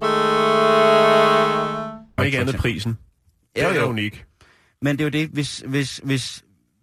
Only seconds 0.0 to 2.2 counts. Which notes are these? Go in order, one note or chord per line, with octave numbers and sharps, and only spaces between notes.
D#3 G#3 A3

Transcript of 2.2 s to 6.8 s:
Om ikke andet prisen. Ja, Det er jo. unik. Men det er jo det, hvis, hvis, hvis,